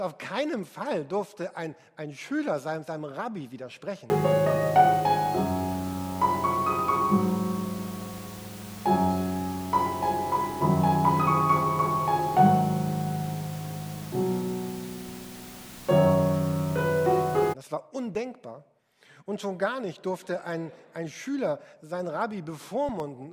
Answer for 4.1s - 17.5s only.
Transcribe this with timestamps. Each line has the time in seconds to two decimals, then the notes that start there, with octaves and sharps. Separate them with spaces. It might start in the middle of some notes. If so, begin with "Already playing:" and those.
Already playing: G#2 D#3 F#3 F#4 G#4
4.24 C#5
4.46 D#5
4.76 F#5
5.05 G#5
5.34 F#2 F#3
6.21 B5
6.44 C#6
6.66 D#6
6.88 C#6
7.10 G#2 F#3
8.86 F#2 F#3 G#5
9.73 B5
10.02 G#5
10.32 B5
10.61 F#2 D#3 F#3 B5
10.83 G#5
11.05 B5
11.20 D#6
11.27 C#6
11.49 C#6
11.79 C#6
12.08 G#5
12.37 G#2 D#3 F#3 F#5
14.12 B2 F#3
15.89 F#2 D#3 F#3 C#5
16.76 B4
17.06 F#4
17.35 G#4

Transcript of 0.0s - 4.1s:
auf keinen Fall durfte ein, ein Schüler seinem, seinem Rabbi widersprechen.